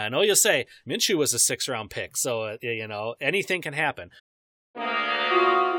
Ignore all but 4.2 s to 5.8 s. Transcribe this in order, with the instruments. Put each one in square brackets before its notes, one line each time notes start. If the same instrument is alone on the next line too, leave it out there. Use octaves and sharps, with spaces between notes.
[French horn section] D2 A#3 [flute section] D#6
[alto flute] F4 [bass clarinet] F#4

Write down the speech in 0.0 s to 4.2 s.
I know you'll say Minshew was a six round pick, so uh, you know anything can happen,